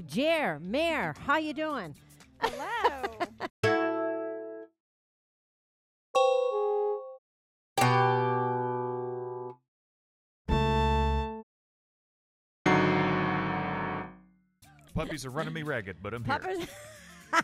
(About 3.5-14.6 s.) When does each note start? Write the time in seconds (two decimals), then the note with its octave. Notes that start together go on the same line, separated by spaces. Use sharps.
3.63 E4 F#4 A4
6.15 B4 C5 G5 C#6
6.52 G#4
7.78 B2 G4
10.49 C#2 A3 F4 A5
12.66 G#1 D3 F#3 D#4 F#4 C7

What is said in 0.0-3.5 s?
Jer, Mayor, how you doing? Hello.